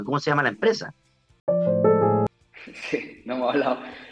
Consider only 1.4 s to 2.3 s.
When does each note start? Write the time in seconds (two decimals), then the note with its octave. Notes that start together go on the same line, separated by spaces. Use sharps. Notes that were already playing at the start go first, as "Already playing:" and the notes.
1.48 F3 D5
1.66 A2 C5
1.84 G#3 A4
2.01 A2 G#4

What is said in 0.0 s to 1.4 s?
cómo se llama la empresa.